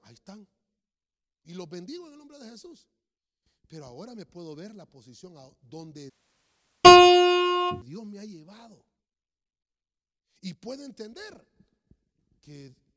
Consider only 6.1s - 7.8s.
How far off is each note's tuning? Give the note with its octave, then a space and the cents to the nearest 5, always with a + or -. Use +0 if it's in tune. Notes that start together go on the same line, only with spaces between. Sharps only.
F4 +35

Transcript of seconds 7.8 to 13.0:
Dios me ha llevado. Y puedo entender que